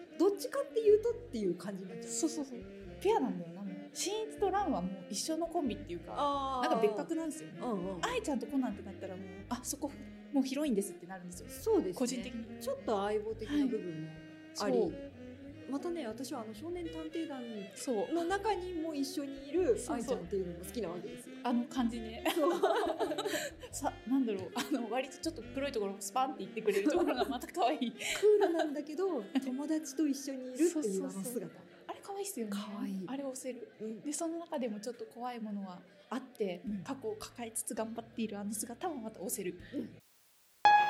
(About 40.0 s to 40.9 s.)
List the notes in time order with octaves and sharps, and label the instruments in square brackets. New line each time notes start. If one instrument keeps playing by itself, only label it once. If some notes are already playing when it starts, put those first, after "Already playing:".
[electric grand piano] G#5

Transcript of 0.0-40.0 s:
どっちかっていうとっていう感じになっちゃう。そうそうそう。ペアなんだよな新一とランはもう一緒のコンビっていうかあなんか別格なんですよね。うんうん。愛ちゃんとコナンってなったらもうあそこもうヒロインですってなるんですよ。そうですね。個人的に。ちょっと相棒的な部分もあり、そうまたね私はあの少年探偵団そう。の中にも一緒にいる愛ちゃんっていうのも好きなわけですよ。あの感じね。さなんだろう。あの割とちょっと黒いところをスパンって言ってくれるところがまた可愛い。クールなんだけど友達と一緒にいるっていうあの姿。あれ可愛いっすよね。可愛い。あれ押せる。うん。でその中でもちょっと怖いものはあって、うん。過去を抱えつつ頑張っているあの姿もまた押せる、うん。